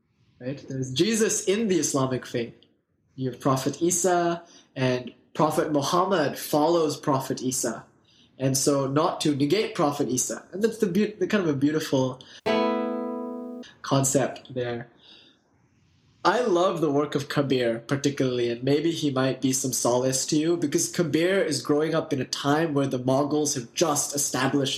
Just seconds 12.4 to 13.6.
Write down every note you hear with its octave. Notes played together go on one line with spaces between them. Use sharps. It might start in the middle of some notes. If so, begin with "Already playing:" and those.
A3 B3 E4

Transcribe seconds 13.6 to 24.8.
concept there. I love the work of Kabir particularly, and maybe he might be some solace to you because Kabir is growing up in a time where the Mongols have just established